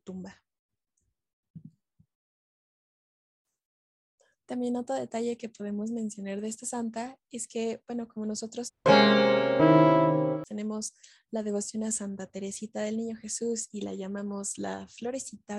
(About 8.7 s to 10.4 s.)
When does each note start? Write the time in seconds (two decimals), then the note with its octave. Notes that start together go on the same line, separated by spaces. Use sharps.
8.86 C3 G#3 A#3 C#4 C5
9.60 D#3 E4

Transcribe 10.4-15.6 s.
tenemos la devoción a Santa Teresita del Niño Jesús y la llamamos la florecita